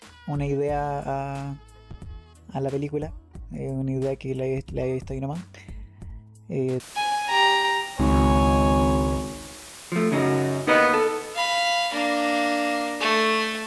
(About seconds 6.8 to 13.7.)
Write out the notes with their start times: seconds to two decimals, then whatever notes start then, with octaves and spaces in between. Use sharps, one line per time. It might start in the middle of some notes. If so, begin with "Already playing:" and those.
6.96 G#5
7.29 G4 A#5
7.99 G#1 C#2 C#5 G#5
9.92 F3 A3
10.12 F#2 C#3 D#4
10.67 D#2 B3 D#4 A#4 D#5
10.94 A4
11.35 F5 B5
11.93 A#3 D4
13.01 A3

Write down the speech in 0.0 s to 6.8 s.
una idea a, a la película. Eh, una idea que la, he- visto ahí nomás. eh,